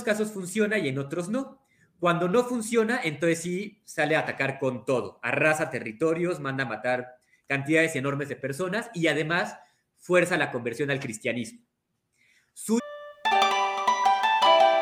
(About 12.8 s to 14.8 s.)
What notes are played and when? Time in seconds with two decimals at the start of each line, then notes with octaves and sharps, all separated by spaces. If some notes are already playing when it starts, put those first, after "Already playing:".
Already playing: D5
13.25 A5
13.31 G4 D5 G5
13.42 D6
13.51 B5
13.77 D6
13.87 B5
14.05 G5
14.23 A5
14.42 E4 G4 D5 B5
14.60 G5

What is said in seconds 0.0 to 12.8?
casos funciona y en otros no. Cuando no funciona, entonces sí sale a atacar con todo. Arrasa territorios, manda a matar cantidades enormes de personas y además fuerza la conversión al cristianismo. Su